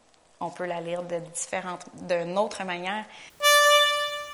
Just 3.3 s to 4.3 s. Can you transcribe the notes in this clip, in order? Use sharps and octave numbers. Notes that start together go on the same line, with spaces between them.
D5
D5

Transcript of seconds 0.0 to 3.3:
on peut la lire de différentes, d'une autre manière.